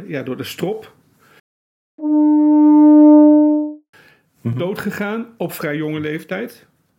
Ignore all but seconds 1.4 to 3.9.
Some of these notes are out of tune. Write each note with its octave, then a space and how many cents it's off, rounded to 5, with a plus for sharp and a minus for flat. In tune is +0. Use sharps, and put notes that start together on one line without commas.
D4 +40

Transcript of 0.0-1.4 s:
ja, door de strop